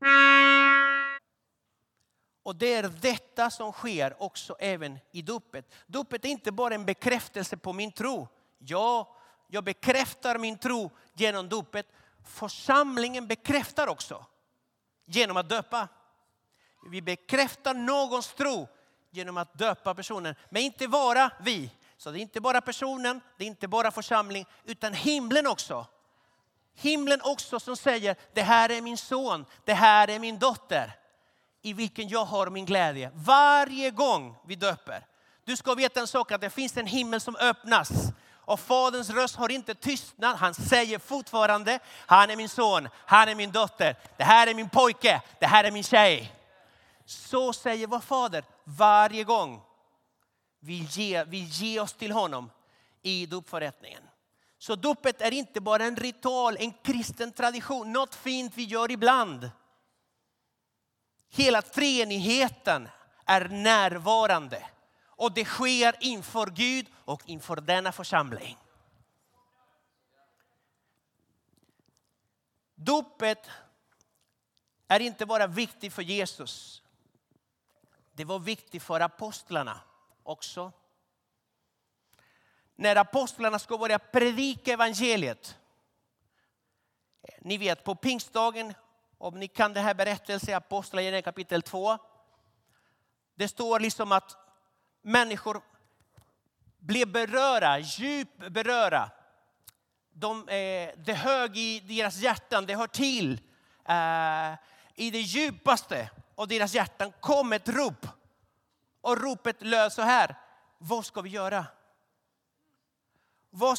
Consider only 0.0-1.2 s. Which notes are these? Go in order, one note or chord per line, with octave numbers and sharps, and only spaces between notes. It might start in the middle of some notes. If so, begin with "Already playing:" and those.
C#4